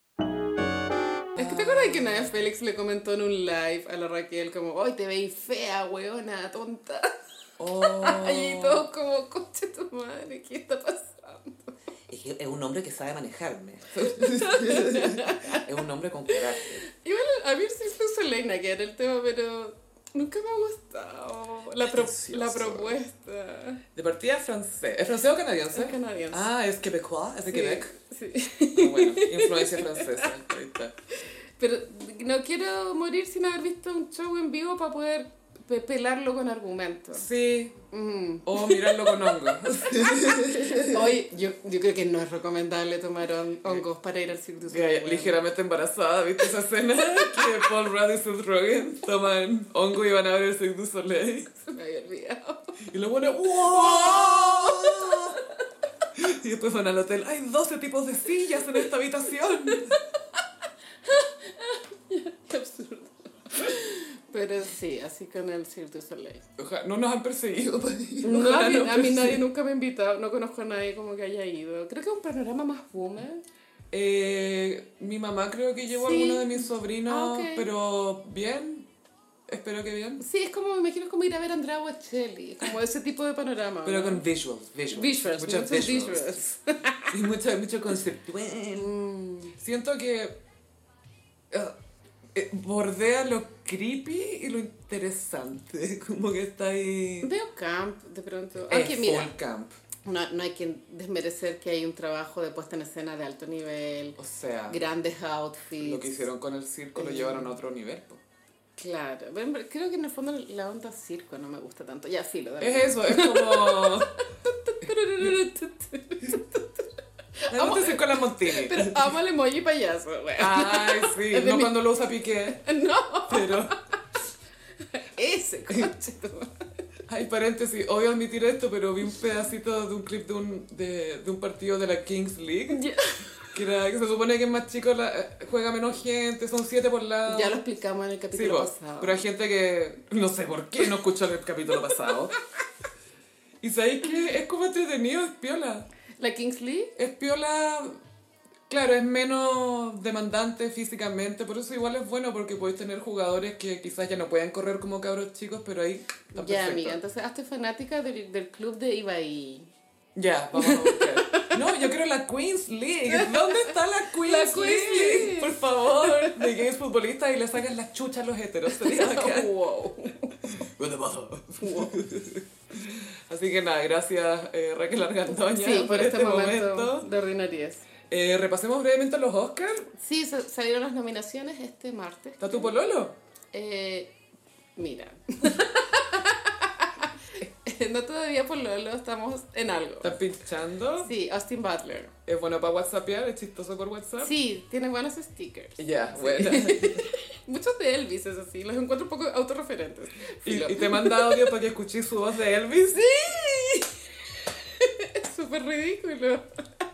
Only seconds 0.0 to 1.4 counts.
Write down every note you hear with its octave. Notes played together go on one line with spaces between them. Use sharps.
B1 D#4 G#4 E5 F#7
F#1 F#2 C#5 D5 F#5
C4 D4 F#4 G#4 G5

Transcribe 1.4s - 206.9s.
Es que te acuerdas que una vez Félix le comentó en un live a la Raquel como, hoy te veis fea, weona, tonta. Oh. Y todos como, coche tu madre, ¿qué está pasando? Es, que es un hombre que sabe manejarme. es un hombre con carácter. Igual, a mí sí fue Selena que era el tema, pero nunca me ha gustado la, pro- la propuesta. De partida francés. ¿Es francés o canadiense? Es canadiense. Ah, es quebecois, es de Sí, Quebec. Sí. Ah, bueno, influencia francesa. Pero no quiero morir sin haber visto un show en vivo para poder pelarlo con argumentos. Sí, Mm. o mirarlo con hongo. Hoy yo, yo creo que no es recomendable tomar hon- hongos para ir al Cirque du Soleil. ligeramente embarazada, ¿viste esa escena? Que Paul Rudd y Seth Rogen toman hongo y van a ver el Cirque du Soleil. Se me había olvidado. Y lo pone ¡Wow! Y después van al hotel. Hay 12 tipos de sillas en esta habitación. Qué absurdo. Pero sí, así con el Cirque du Soleil. Ojalá, no nos han perseguido. pues. No, a mí, a mí nadie nunca me ha invitado, no conozco a nadie como que haya ido. Creo que es un panorama más boomer. Eh, mi mamá creo que llevó a Sí. alguno de mis sobrinos, Ah, ok. pero bien. Espero que bien. Sí, es como, me imagino como ir a ver a Andrea Bocelli, como ese tipo de panorama. Pero ¿no? con visuals, visuals. visuals, Muchos visuals. visuals. Y mucho, mucho conceptual. Mm. Siento que eh, eh, bordea lo creepy y lo interesante. Como que está ahí. Veo camp de pronto. Es Aunque mira, camp. no, no hay que desmerecer que hay un trabajo de puesta en escena de alto nivel, O sea, grandes outfits. lo que hicieron con el circo lo llevaron a otro nivel. po. Claro, creo que en el fondo la onda circo no me gusta tanto. Ya, filo. dale. Es eso, es como. Me gusta circo de la Montini. Pero amo el emoji payaso, güey. Ay, sí, no mi- cuando lo usa Piqué, No, pero. ese coche. Ay, paréntesis, odio admitir esto, pero vi un pedacito de un clip de un, de, de un partido de la Kings League. Que, era, que se supone que es más chico, la- eh, juega menos gente, son siete por lado. ya lo explicamos en el Sí, capítulo po, pasado. pero hay gente que no sé por qué no escuchó el capítulo pasado. Y sabéis que es como entretenido, es piola. La Kingsley, Es piola, claro, es menos demandante físicamente, por eso igual es bueno porque podéis tener jugadores que quizás ya no pueden correr como cabros chicos, pero ahí ya amiga, entonces hazte fanática del, del club de Ibai. Ya, vamos a buscar. No, yo quiero la Queens League. ¿Dónde está la Queens, La Queens League? League. Por favor, de gays futbolistas y le sacan las chuchas a los heteros. Wow. ¿Qué te pasa? Así que nada, gracias eh, Raquel Argandoña Sí, por este, momento, momento. de ordinariez. Eh, repasemos brevemente los Oscars. Sí, sa- salieron las nominaciones este martes. ¿Está tu pololo? Eh, mira. no todavía por Lolo, estamos en algo. ¿Estás pinchando? Sí, Austin Butler. ¿Es bueno para whatsappear? ¿Es chistoso por WhatsApp? Sí, tiene buenos stickers. Ya, bueno. Muchos de Elvis es así, los encuentro un poco autorreferentes. ¿Y, y te manda audio para que escuches su voz de Elvis? ¡Sí! Es súper ridículo.